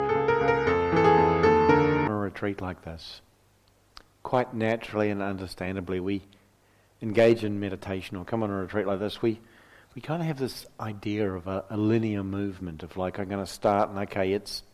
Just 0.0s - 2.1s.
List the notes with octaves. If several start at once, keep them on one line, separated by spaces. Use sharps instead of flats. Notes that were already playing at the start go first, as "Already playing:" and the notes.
Already playing: C#2 G#4
A4
C#2
A#4
C#2
A#4
F2 A4
E3 A4
G#4
F2
D#2 A4
D3 A#4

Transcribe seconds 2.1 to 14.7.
a retreat like this, quite naturally and understandably, we engage in meditation or come on a retreat like this, we, we kind of have this idea of a, a linear movement of like, I'm going to start and okay, it's